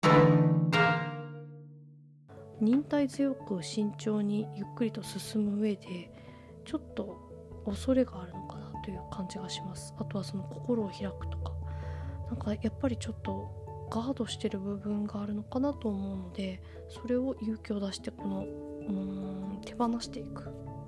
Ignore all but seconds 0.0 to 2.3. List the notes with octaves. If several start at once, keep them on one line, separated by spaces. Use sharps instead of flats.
D3 E3 A3 D#4 E4
A#3 A#4 C5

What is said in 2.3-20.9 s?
忍耐強く慎重にゆっくりと進む上でちょっと恐れがあるのかな。という感じがします。あとはその心を開くとか。なんかやっぱりちょっとガードしてる部分があるのかなと思うのでそれを勇気を出してこのうん手放していく。